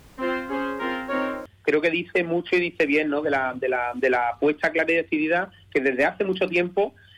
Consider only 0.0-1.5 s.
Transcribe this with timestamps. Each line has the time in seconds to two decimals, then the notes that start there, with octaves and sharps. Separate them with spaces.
0.19 C4 F4 C5
0.50 C#4 G#4 C5
0.79 C4 F4 A#4
1.09 C4 D#4 A#4 C#5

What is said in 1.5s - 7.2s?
creo que dice mucho y dice bien ¿no? de, la, de, la, de la apuesta clara y decidida que desde hace mucho tiempo